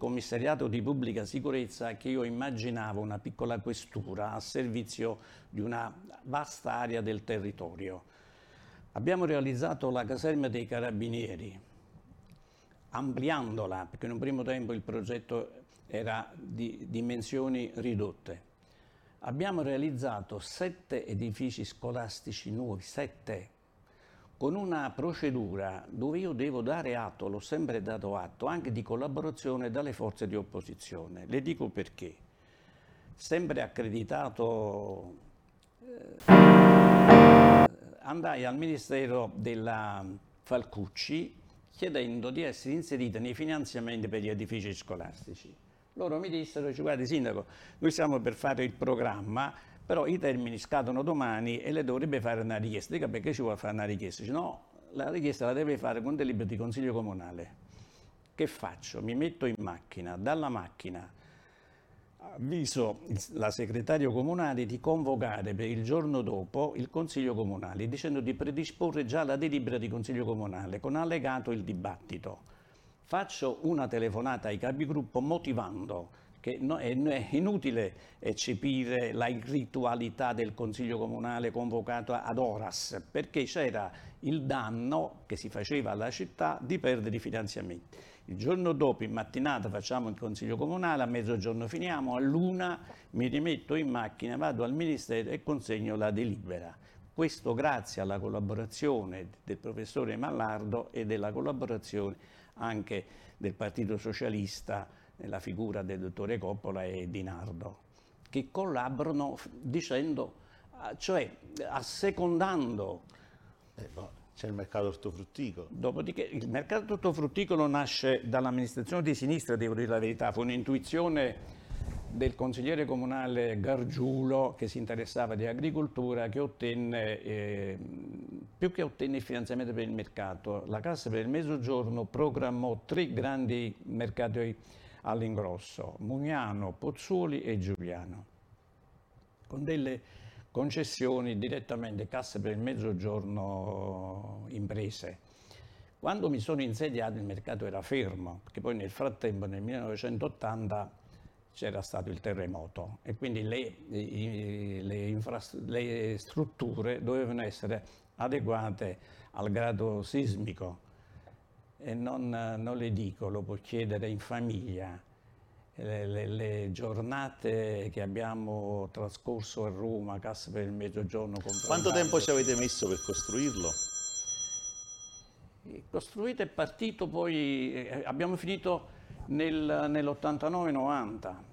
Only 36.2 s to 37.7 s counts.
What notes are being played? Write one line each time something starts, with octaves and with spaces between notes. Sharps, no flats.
F#1 F#2 D#3 G3 A#3
F#1 F#2 D#3 G3 A#3